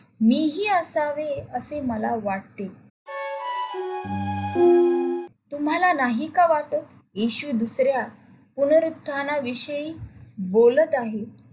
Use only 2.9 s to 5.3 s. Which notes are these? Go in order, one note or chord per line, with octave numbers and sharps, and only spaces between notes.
C#5 A5
B5
F#4 G#5
G2
C4 F4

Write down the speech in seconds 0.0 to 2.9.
मीही असावे असे मला वाटते.